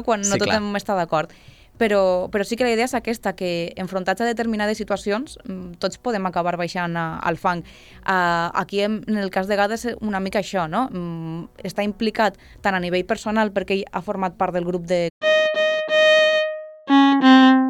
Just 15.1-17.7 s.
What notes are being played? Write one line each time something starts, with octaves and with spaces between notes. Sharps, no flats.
D#5
D#5
D#5
C#4
C4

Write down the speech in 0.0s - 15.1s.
quan no Sí, clar. tothom està d'acord. Però, però sí que la idea és aquesta, que enfrontats a determinades situacions mm, tots podem acabar baixant a, al fang. Uh, aquí, en, en el cas de Gades, és una mica això, no? Mm, està implicat tant a nivell personal perquè ell ha format part del grup de